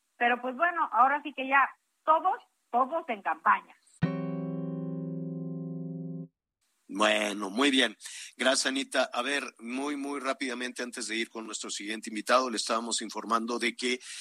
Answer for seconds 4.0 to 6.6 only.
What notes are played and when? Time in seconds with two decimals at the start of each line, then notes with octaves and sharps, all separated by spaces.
4.03 E3 F#3 C4 G4 C#5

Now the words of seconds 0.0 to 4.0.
Pero pues bueno, ahora sí que ya todos, todos en campaña.